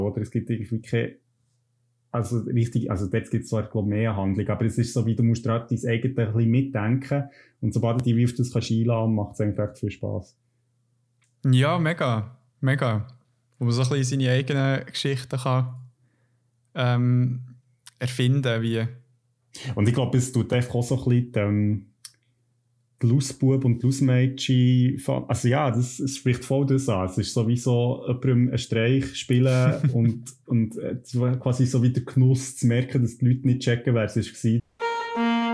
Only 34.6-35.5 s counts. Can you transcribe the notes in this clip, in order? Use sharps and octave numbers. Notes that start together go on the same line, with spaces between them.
A#4
A#3